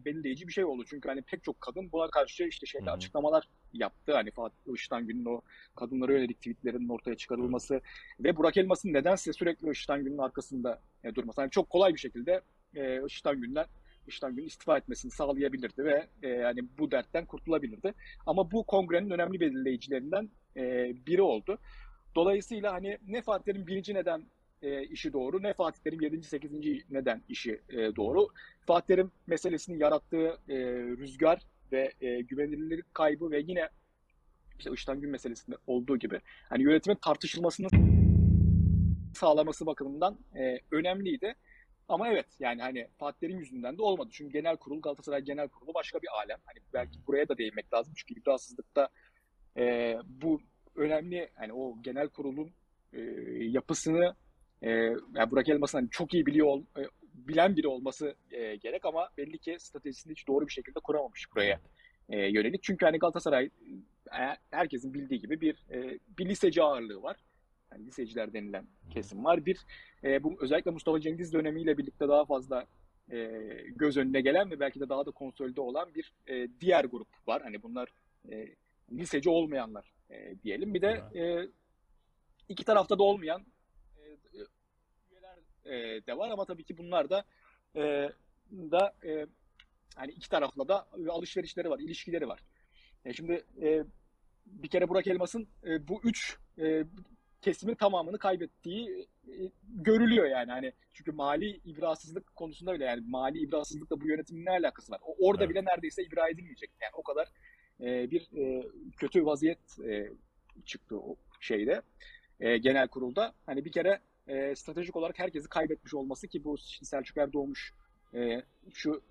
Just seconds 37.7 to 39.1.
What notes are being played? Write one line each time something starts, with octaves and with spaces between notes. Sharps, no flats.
A1 E2 G2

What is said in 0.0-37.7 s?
belirleyici bir şey oldu. Çünkü hani pek çok kadın buna karşı işte şeyde açıklamalar yaptı. Hani Fatih Işıtan Gün'ün o kadınlara yönelik tweetlerinin ortaya çıkarılması Hı. ve Burak Elmas'ın nedense sürekli Işıtan Gün'ün arkasında e, durması. Yani çok kolay bir şekilde e, Işıtan Gün'den Işıtan Gün istifa etmesini sağlayabilirdi ve e, yani bu dertten kurtulabilirdi. Ama bu kongrenin önemli belirleyicilerinden e, biri oldu. Dolayısıyla hani ne Fatih'lerin birinci neden e, işi doğru ne Fatih Terim 7. 8. neden işi e, doğru. Fatih Terim meselesinin yarattığı e, rüzgar ve e, güvenilirlik kaybı ve yine işte Iştan Gün meselesinde olduğu gibi hani yönetimin tartışılmasını